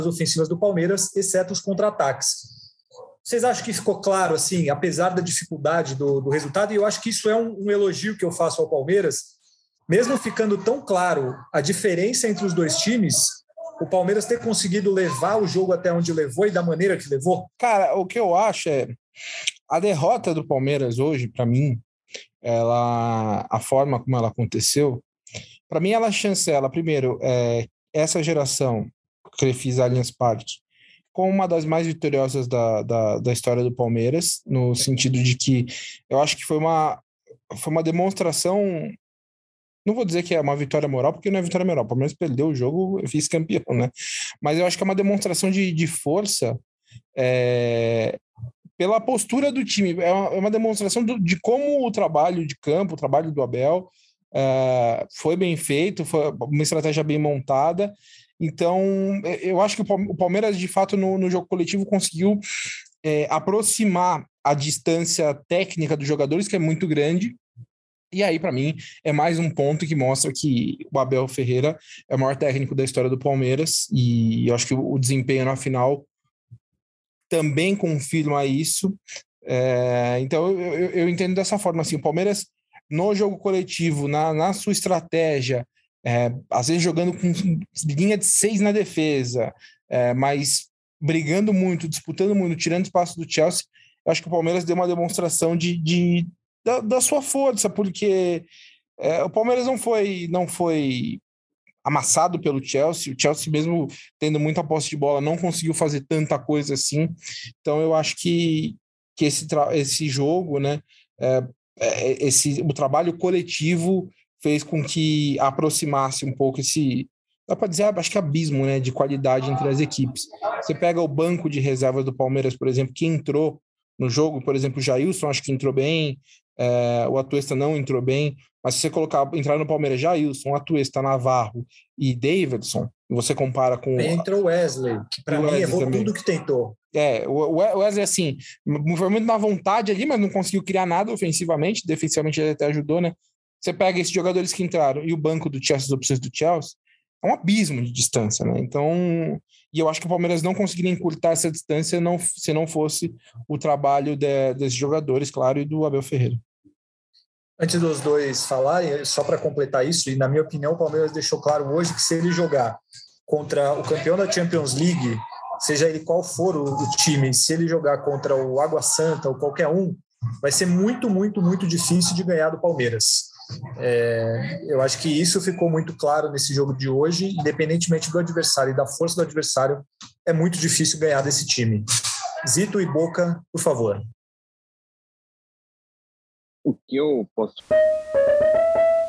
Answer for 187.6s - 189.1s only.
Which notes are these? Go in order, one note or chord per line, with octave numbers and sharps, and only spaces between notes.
D#5
C#5
D5
D#5
E5
E5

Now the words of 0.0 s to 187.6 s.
ofensivas do Palmeiras, exceto os contra-ataques. Vocês acham que ficou claro, assim, apesar da dificuldade do, do resultado? E eu acho que isso é um, um elogio que eu faço ao Palmeiras, mesmo ficando tão claro a diferença entre os dois times, o Palmeiras ter conseguido levar o jogo até onde levou e da maneira que levou? Cara, o que eu acho é a derrota do Palmeiras hoje, para mim, ela a forma como ela aconteceu, para mim ela chancela primeiro é, essa geração fiz Allianz Parque como uma das mais vitoriosas da, da, da história do Palmeiras, no sentido de que eu acho que foi uma foi uma demonstração não vou dizer que é uma vitória moral, porque não é vitória moral. O Palmeiras perdeu o jogo, eu fiz campeão, né? Mas eu acho que é uma demonstração de, de força é, pela postura do time. É uma, é uma demonstração do, de como o trabalho de campo, o trabalho do Abel, é, foi bem feito, foi uma estratégia bem montada. Então, eu acho que o Palmeiras, de fato, no, no jogo coletivo, conseguiu é, aproximar a distância técnica dos jogadores, que é muito grande, e aí, para mim, é mais um ponto que mostra que o Abel Ferreira é o maior técnico da história do Palmeiras, e eu acho que o desempenho na final também confirma isso. É, então, eu, eu, entendo dessa forma, assim, o Palmeiras, no jogo coletivo, na, na sua estratégia, é, às vezes jogando com linha de seis na defesa, é, mas brigando muito, disputando muito, tirando espaço do Chelsea, eu acho que o Palmeiras deu uma demonstração de, de da, da sua força, porque é, o Palmeiras não foi, não foi amassado pelo Chelsea, o Chelsea mesmo tendo muita posse de bola não conseguiu fazer tanta coisa assim, então eu acho que, que esse, esse jogo, né, é, é, esse, o trabalho coletivo fez com que aproximasse um pouco esse, dá para dizer, acho que abismo, né, de qualidade entre as equipes. Você pega o banco de reservas do Palmeiras, por exemplo, que entrou no jogo. Por exemplo, o Jailson acho que entrou bem, é, o Atuesta não entrou bem, mas se você colocar, entrar no Palmeiras Jailson, Atuesta, Navarro e Davidson, você compara com. Entrou o Wesley, que para mim errou também. tudo que tentou. É, o Wesley, assim, foi muito na vontade ali, mas não conseguiu criar nada ofensivamente, defensivamente ele até ajudou, né? Você pega esses jogadores que entraram e o banco do Chelsea, as opções do Chelsea, é um abismo de distância, né? Então, e eu acho que o Palmeiras não conseguiria encurtar essa distância não, se não fosse o trabalho de, desses jogadores, claro, e do Abel Ferreira. Antes dos dois falarem, só para completar isso, e na minha opinião, o Palmeiras deixou claro hoje que se ele jogar contra o campeão da Champions League, seja ele qual for o, o time, se ele jogar contra o Água Santa ou qualquer um, vai ser muito, muito, muito difícil de ganhar do Palmeiras. É, eu acho que isso ficou muito claro nesse jogo de hoje, independentemente do adversário e da força do adversário, é muito difícil ganhar desse time. Zito e Boca, por favor. O que eu posso